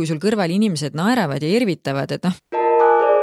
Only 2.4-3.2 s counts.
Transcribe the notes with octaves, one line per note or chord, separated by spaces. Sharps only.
F4 A#4 D#5 A5
G#5 D6 D#6 F#6
G#4 C5 D5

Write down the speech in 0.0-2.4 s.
kui sul kõrval inimesed naeravad ja irvitavad, et noh,